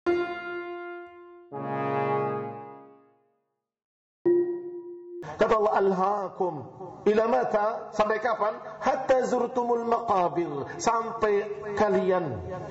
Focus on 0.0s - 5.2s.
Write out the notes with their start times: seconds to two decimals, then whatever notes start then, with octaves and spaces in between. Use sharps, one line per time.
0.06 F4
1.53 A#2 C#3 G#3 G#4
4.26 F4